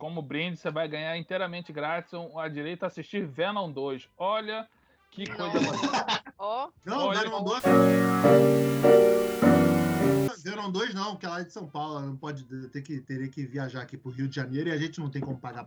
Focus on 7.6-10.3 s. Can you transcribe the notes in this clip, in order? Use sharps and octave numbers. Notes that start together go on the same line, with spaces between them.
A#2 F#3 C#4 F#4 C#5
C#3 G3 A#3 D4
G3 A#3 D4 F#4 A#4
F#2 E3 B3 D4
C#3 G3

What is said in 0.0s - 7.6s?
Como brinde, você vai ganhar inteiramente grátis a direito a assistir Venom 2. Olha que coisa. Ó, Não, Olha, Venom nossa.